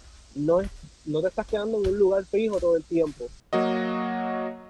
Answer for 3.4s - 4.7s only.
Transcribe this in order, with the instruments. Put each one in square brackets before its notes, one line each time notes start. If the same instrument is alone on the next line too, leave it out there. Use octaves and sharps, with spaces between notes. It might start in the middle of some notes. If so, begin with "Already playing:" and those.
[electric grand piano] F#3 A#3 F#4 D#5